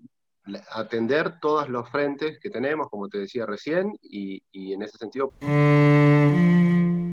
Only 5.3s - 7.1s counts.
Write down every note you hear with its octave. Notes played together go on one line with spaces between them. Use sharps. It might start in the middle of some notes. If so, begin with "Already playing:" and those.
D3
F3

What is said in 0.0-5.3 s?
atender todos los frentes que tenemos, como te decía recién, y, y en ese sentido,